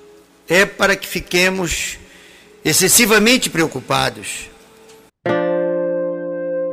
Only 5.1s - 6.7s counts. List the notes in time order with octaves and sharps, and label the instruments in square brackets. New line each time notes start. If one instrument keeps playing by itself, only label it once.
[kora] F3 D4 [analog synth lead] C5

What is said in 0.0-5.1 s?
é para que fiquemos excessivamente preocupados.